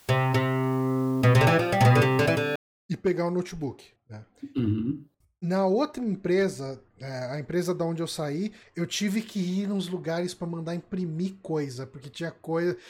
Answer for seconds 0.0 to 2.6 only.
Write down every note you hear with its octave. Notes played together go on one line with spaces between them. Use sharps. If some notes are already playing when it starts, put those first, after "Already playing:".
C3
C3
B2
C3
D3
E3
F3
G3
C3
B2
D3
C3
D3
E3
D3